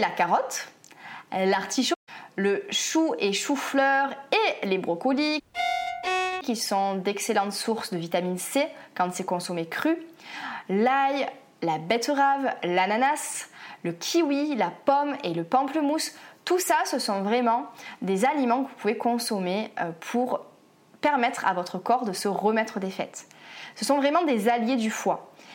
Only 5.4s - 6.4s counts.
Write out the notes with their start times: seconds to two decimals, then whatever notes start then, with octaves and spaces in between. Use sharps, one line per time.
5.54 F5 F#5
6.03 F#4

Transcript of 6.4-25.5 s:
qui sont d'excellentes sources de vitamine C quand c'est consommé cru, l'ail, la betterave, l'ananas, le kiwi, la pomme et le pamplemousse. Tout ça, ce sont vraiment des aliments que vous pouvez consommer euh, pour permettre à votre corps de se remettre des fêtes. Ce sont vraiment des alliés du foie.